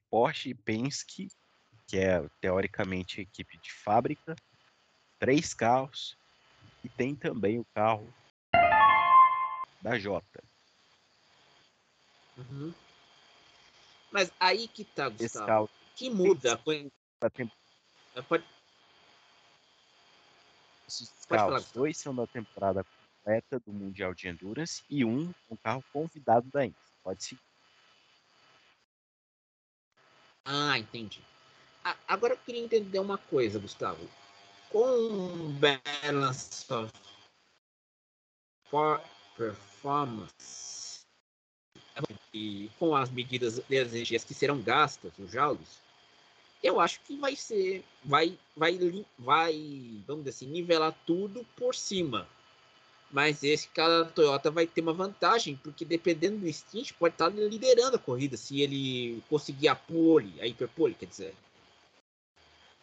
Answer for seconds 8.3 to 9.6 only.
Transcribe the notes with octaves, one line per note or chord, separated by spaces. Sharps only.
F5
D#5
A5
C#6
C6